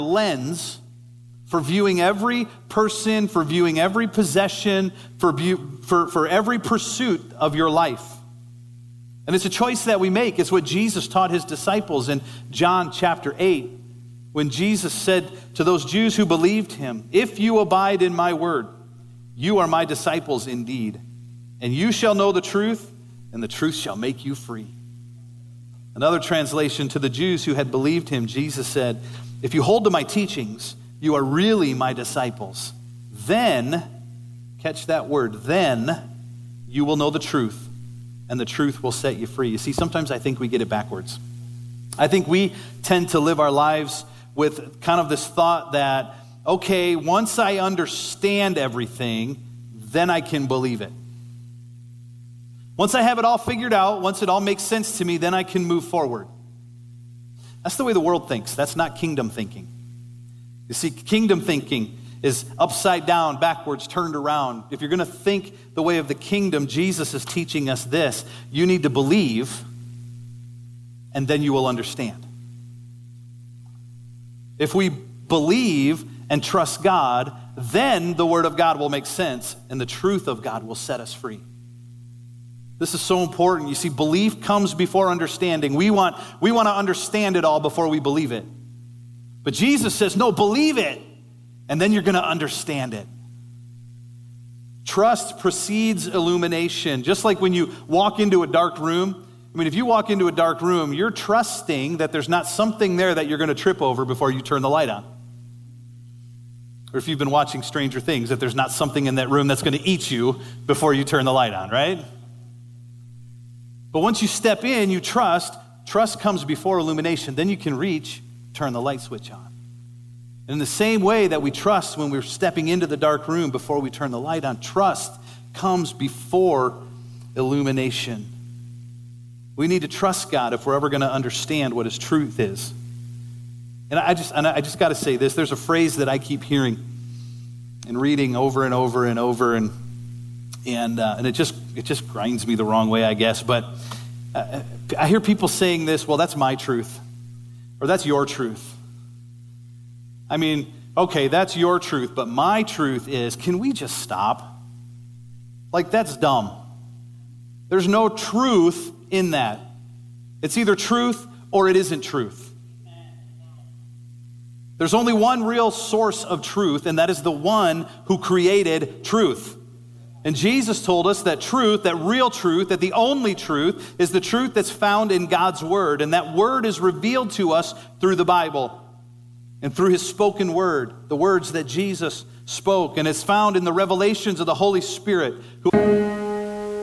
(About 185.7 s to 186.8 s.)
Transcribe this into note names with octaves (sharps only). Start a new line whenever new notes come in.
G#3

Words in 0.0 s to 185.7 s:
lens for viewing every person, for viewing every possession, for, view, for, for every pursuit of your life. And it's a choice that we make. It's what Jesus taught his disciples in John chapter 8 when Jesus said to those Jews who believed him, If you abide in my word, you are my disciples indeed, and you shall know the truth, and the truth shall make you free. Another translation to the Jews who had believed him, Jesus said, If you hold to my teachings, you are really my disciples. Then, catch that word, then you will know the truth, and the truth will set you free. You see, sometimes I think we get it backwards. I think we tend to live our lives with kind of this thought that, okay, once I understand everything, then I can believe it. Once I have it all figured out, once it all makes sense to me, then I can move forward. That's the way the world thinks. That's not kingdom thinking. You see, kingdom thinking is upside down, backwards, turned around. If you're going to think the way of the kingdom, Jesus is teaching us this. You need to believe, and then you will understand. If we believe and trust God, then the Word of God will make sense and the truth of God will set us free. This is so important. You see, belief comes before understanding. We want, we want to understand it all before we believe it. But Jesus says, no, believe it, and then you're going to understand it. Trust precedes illumination. Just like when you walk into a dark room I mean, if you walk into a dark room, you're trusting that there's not something there that you're going to trip over before you turn the light on. Or if you've been watching Stranger Things, that there's not something in that room that's going to eat you before you turn the light on, right? But once you step in, you trust. Trust comes before illumination. Then you can reach, turn the light switch on. And in the same way that we trust when we're stepping into the dark room before we turn the light on, trust comes before illumination. We need to trust God if we're ever going to understand what His truth is. And I just, and I just got to say this there's a phrase that I keep hearing and reading over and over and over, and, and, uh, and it, just, it just grinds me the wrong way, I guess. But uh, I hear people saying this well, that's my truth, or that's your truth. I mean, okay, that's your truth, but my truth is can we just stop? Like, that's dumb. There's no truth in that. It's either truth or it isn't truth. There's only one real source of truth, and that is the one who created truth. And Jesus told us that truth, that real truth, that the only truth is the truth that's found in God's Word. And that Word is revealed to us through the Bible and through His spoken Word, the words that Jesus spoke. And it's found in the revelations of the Holy Spirit, who